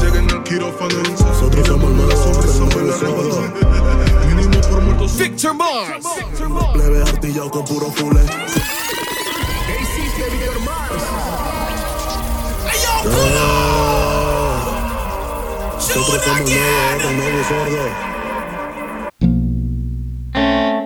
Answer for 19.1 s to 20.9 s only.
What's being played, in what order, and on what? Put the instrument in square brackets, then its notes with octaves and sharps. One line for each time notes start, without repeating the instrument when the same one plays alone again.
[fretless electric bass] B1 F3 A#3
[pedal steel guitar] A3 C4 [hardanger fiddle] C#4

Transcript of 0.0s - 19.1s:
Nosotros somos nuevos, me la somos arrebata. Mínimo por muertos. Victor Mars. Plebe artillado con puro fule. ¿Qué hiciste, Víctor Mars? Nosotros somos nuevos, otro nuevo sordo.